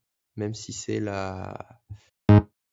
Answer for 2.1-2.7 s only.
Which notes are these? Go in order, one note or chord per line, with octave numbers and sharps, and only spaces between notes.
G#2